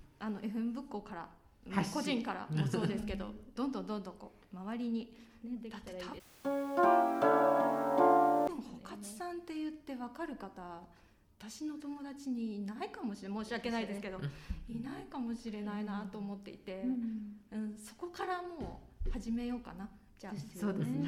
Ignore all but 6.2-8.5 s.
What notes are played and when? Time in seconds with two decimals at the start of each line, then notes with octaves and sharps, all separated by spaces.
6.45 C#4
6.77 F4
6.83 A#3 E4 G4
7.21 D3 C#4 E4
7.60 A#3
7.98 D3 D4 F4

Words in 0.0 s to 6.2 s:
あの FM ブックから 個人からもそうですけど どんどんどんどんこう周りにねできだったてらいいですね。